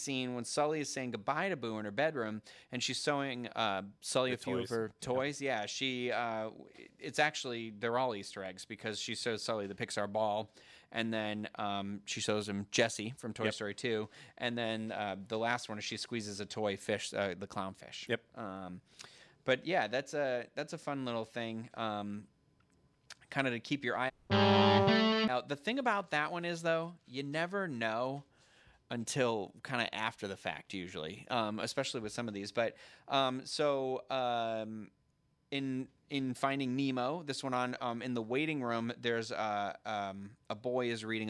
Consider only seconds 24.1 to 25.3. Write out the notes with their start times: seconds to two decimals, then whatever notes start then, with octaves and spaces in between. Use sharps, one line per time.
24.31 G#2 G3
24.88 A3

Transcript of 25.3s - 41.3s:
out. The thing about that one is though, you never know until kind of after the fact usually, um, especially with some of these. But um, so um, in in Finding Nemo, this one on um, in the waiting room, there's uh, um, a boy is reading